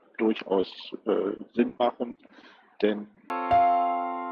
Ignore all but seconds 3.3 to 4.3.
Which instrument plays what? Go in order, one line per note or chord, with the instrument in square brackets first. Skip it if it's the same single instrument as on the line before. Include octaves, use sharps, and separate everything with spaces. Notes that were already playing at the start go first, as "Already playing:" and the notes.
Already playing: [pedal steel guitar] C4 F4 A4 C#5
[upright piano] F5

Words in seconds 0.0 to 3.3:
durchaus Sinn machen, denn